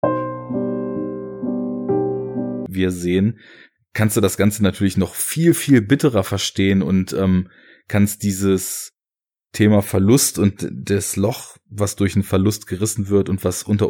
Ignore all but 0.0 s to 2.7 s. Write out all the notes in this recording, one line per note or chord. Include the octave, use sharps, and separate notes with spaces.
B1 C5
B2 G3
B1
B2 G3
B1 G4
B2 G3